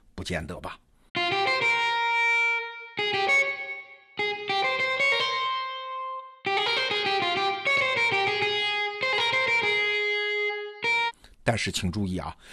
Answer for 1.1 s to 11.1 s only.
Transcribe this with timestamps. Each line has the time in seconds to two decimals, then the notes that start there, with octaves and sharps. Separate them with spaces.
1.16 F4
1.32 G4
1.47 C5
1.62 A#4
2.99 G#4
3.14 G4
3.29 C#5
4.19 G#4
4.49 G4
4.64 C5
4.80 C5
5.00 C#5
5.12 A#4
5.20 C5
6.46 G4
6.57 G#4
6.66 A#4
6.77 C5
6.91 G#4
7.06 G4
7.22 F4
7.37 G4
7.67 C#5
7.77 C#5
7.82 C5
7.97 A#4
8.12 G4
8.28 G#4
8.42 G#4
9.03 C5
9.13 G#4
9.18 A#4
9.33 C5
9.48 A#4
9.63 G#4
10.84 A#4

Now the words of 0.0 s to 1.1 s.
不见得吧。